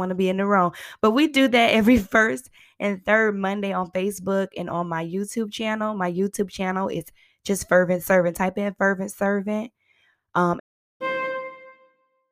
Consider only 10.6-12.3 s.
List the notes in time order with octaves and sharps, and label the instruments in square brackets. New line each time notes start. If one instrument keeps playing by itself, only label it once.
[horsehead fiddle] C5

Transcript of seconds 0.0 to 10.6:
want to be in the wrong. But we do that every first and third Monday on Facebook and on my YouTube channel. My YouTube channel is just Fervent Servant. Type in Fervent Servant. Um,